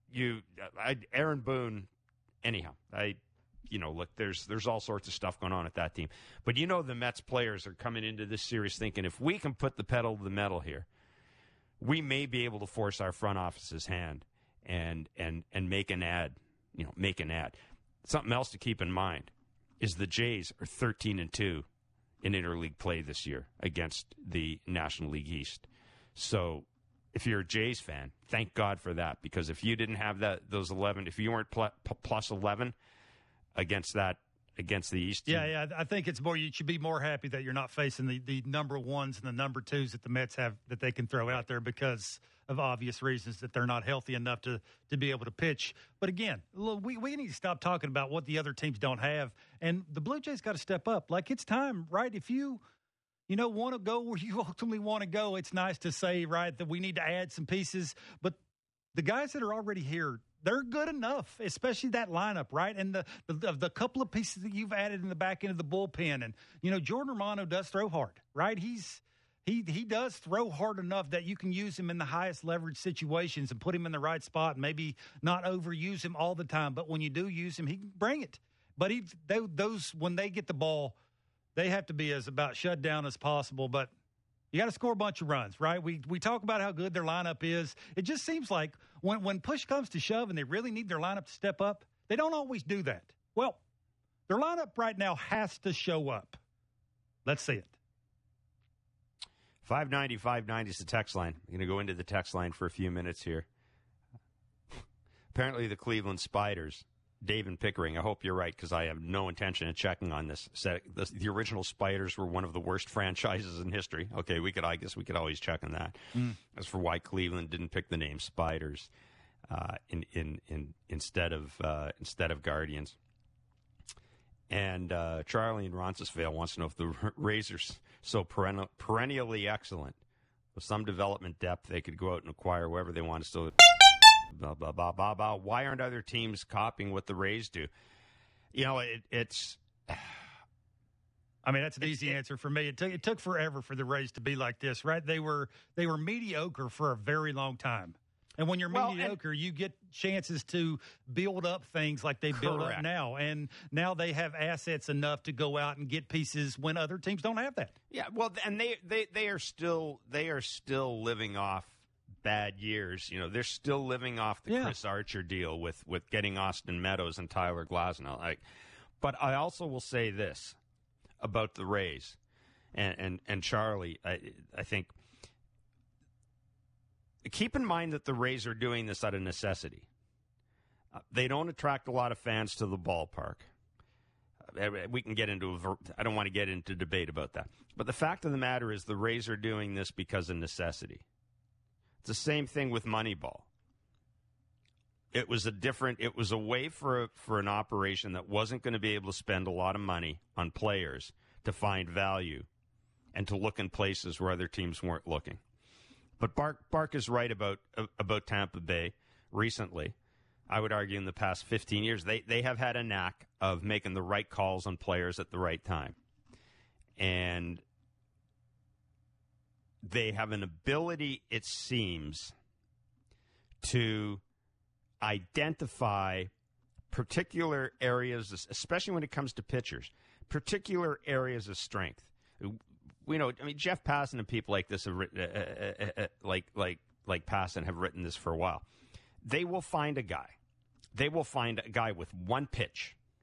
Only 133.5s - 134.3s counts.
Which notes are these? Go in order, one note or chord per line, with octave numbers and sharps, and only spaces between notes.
F5
G5
A5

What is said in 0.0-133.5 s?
You, I, Aaron Boone. Anyhow, I you know, look, there's there's all sorts of stuff going on at that team. But you know, the Mets players are coming into this series thinking if we can put the pedal to the metal here, we may be able to force our front office's hand and and and make an ad. You know, make an ad. Something else to keep in mind is the Jays are 13 and two in interleague play this year against the National League East. So if you're a Jays fan, thank God for that because if you didn't have that those 11, if you weren't pl- plus 11 against that against the East. Yeah, yeah. I think it's more. You should be more happy that you're not facing the, the number ones and the number twos that the Mets have that they can throw out there because of obvious reasons that they're not healthy enough to to be able to pitch. But again, we we need to stop talking about what the other teams don't have, and the Blue Jays got to step up. Like it's time, right? If you you know want to go where you ultimately want to go, it's nice to say right that we need to add some pieces, but the guys that are already here they're good enough, especially that lineup, right? And the, the the couple of pieces that you've added in the back end of the bullpen, and you know Jordan Romano does throw hard, right? He's he he does throw hard enough that you can use him in the highest leverage situations and put him in the right spot, and maybe not overuse him all the time. But when you do use him, he can bring it. But he they, those when they get the ball, they have to be as about shut down as possible. But you got to score a bunch of runs, right? We we talk about how good their lineup is. It just seems like when when push comes to shove and they really need their lineup to step up, they don't always do that. Well, their lineup right now has to show up. Let's see it. 590 590 is the text line. I'm going to go into the text line for a few minutes here. Apparently, the Cleveland Spiders Dave and Pickering. I hope you're right because I have no intention of checking on this. The, the, original Spiders were one of the worst franchises in history. Okay, we could, I guess, we could always check on that. Mm. As for why Cleveland didn't pick the name Spiders uh, in, in, in, instead of uh, instead of Guardians. And uh, Charlie in Roncesvalles wants to know if the Razors so perennial, perennially excellent with some development depth, they could go out and acquire whoever they want to still